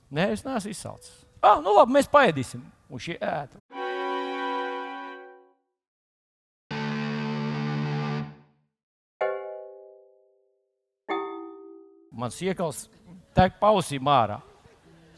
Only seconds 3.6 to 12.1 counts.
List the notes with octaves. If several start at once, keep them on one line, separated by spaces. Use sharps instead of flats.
C#4 F#4 B4 G5 B5
D2 A3
G4 B4 C5 D#5 F#5 G#5
D#4 E4 G4 F#5 G5 D#6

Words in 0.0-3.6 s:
Nē, es neesmu izsalcis. Ah, nu labi, mēs paēdīsim un šī ēta.